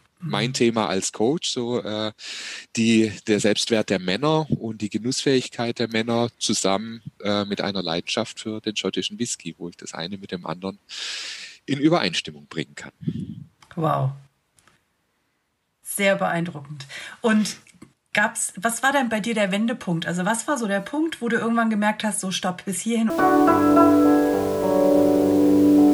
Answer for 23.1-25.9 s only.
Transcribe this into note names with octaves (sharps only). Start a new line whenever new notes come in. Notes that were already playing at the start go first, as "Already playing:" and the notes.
Already playing: E4
D3 D4 F#4
G2 E4
G2 E4
D3
G2
F#3
G2
G2
G2
D3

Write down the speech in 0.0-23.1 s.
mein mhm. Thema als Coach, so äh, die der Selbstwert der Männer und die Genussfähigkeit der Männer zusammen äh, mit einer Leidenschaft für den schottischen Whisky, wo ich das eine mit dem anderen in Übereinstimmung bringen kann. Wow. Sehr beeindruckend. Und Gab's, was war denn bei dir der Wendepunkt? Also was war so der Punkt, wo du irgendwann gemerkt hast, so stopp bis hierhin